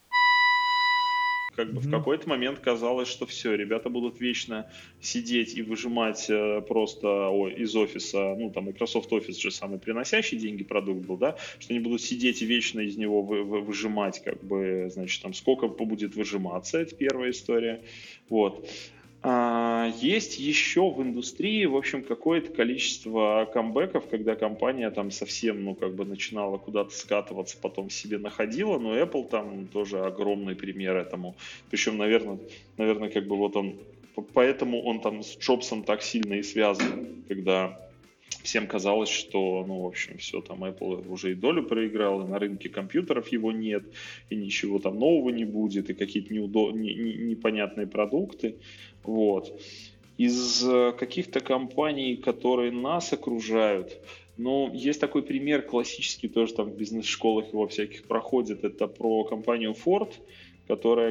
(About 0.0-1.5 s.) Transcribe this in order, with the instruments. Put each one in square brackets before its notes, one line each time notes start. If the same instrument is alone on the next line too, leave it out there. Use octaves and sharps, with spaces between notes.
[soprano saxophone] B5